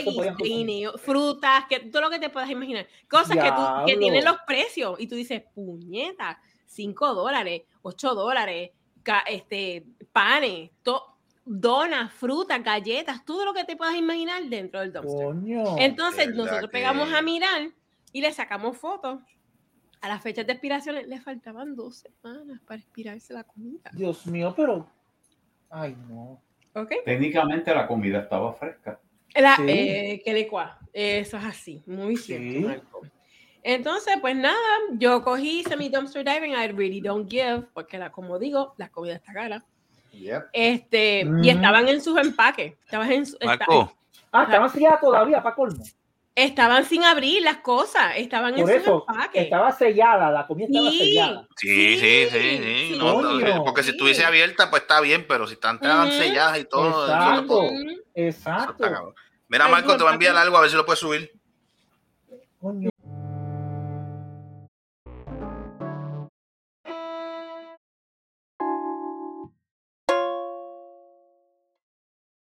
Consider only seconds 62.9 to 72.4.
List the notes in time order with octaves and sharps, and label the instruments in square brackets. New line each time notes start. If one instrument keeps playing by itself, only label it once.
[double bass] G#2 D3
[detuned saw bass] B1
[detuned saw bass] A1 [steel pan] D3 C4
[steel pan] G#3 D4 G#4
[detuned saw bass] D3 [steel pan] F#3 E4 C#5
[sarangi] E4
[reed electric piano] D4 E4 F#4 G#5 A5 C6
[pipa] F4 C#5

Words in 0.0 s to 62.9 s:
de se podían consumir. guineo, frutas, que todo lo que te puedas imaginar. Cosas que, tú, que tienen los precios. Y tú dices, puñeta, 5 dólares, 8 dólares, este, panes, to- donas, frutas, galletas, todo lo que te puedas imaginar dentro del dumpster. Coño. Entonces nosotros que- pegamos a mirar y le sacamos fotos. A las fechas de expiración le faltaban dos semanas para expirarse la comida. Dios mío, pero. Ay, no. ¿Ok? Técnicamente la comida estaba fresca. La, Sí. eh, que le cua. Eso es así, muy cierto, Sí. Marco. Entonces, pues nada, yo cogí, hice mi dumpster diving, I really don't give, porque la, como digo, la comida está cara. Yep. Este, Mm. y estaban en sus empaques, estaban, en su- esta- Marco, Ah, estaban selladas todavía, para colmo. Estaban sin abrir las cosas, estaban Por en eso, sus empaques. estaba sellada, la comida estaba Sí. sellada. sí, sí, sí, sí. sí. no, no, Coño. porque si estuviese abierta, pues está bien, pero si están Ujú. selladas y todo, eso Exacto. no puedo- Ujú. eso Exacto. Mira, Marco, te va a enviar algo a ver si lo puedes subir. Coño,